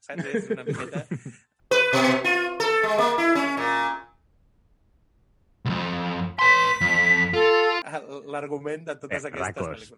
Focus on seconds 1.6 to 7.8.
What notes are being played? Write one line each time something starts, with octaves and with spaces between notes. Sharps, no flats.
B4
B2
F4
A4
G#3
A#3
E4
C#4
A#2
C2 F2
B4 C6 B6
F2
F4 A4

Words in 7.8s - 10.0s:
l'argument de totes aquestes Perracos, pel·lícules.